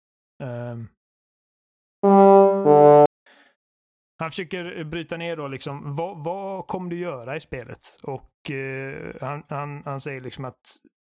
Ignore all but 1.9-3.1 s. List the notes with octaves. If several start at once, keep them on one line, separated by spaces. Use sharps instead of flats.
G3
D3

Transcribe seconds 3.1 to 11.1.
han försöker bryta ner då liksom, vad, vad kommer du göra i spelet? Och eh, han, han, han säger liksom att